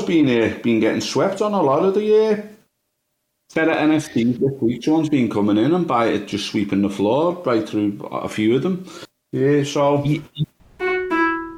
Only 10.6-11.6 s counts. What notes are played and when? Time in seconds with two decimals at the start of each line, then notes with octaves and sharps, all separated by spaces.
10.80 F#4
11.11 E4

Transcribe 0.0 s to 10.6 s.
been uh, been getting swept on a lot of the uh, set of NFTs this week. Someone's been coming in and by it just sweeping the floor right through a few of them. Yeah, so